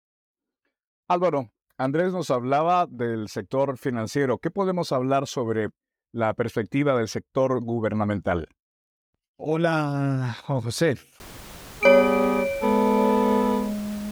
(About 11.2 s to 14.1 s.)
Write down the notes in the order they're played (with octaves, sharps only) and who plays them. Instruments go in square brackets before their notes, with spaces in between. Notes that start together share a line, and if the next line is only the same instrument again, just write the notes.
[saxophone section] G3 G#4 [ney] B3 [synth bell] C#5 D7
[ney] G#3 [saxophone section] B3 A4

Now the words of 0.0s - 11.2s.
Álvaro, Andrés nos hablaba del sector financiero. ¿Qué podemos hablar sobre la perspectiva del sector gubernamental? Hola, José.